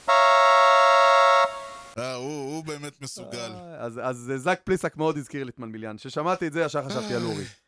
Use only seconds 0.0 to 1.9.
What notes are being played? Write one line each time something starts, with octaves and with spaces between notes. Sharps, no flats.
C#5 E5 F5 A#5